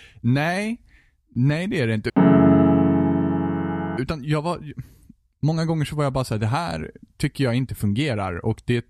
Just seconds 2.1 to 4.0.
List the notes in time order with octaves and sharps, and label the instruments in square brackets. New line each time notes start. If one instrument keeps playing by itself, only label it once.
[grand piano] F#2 C#3 E3 A3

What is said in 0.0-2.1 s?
nej, nej det är det inte.